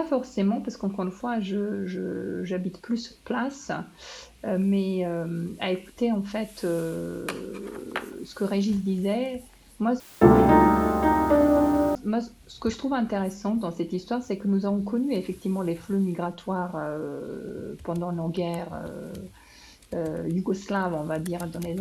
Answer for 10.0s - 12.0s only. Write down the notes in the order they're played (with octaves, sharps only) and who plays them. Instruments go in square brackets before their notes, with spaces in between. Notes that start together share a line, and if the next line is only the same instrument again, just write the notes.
[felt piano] D2 C3 G3 A#3 F4 A4
D#4
D#4
D4
D4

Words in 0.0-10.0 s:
forcément, parce qu'encore une fois, j'habite je, j'habite plus place, euh, mais euh, à écouter en fait euh, ce que Régis disait, moi,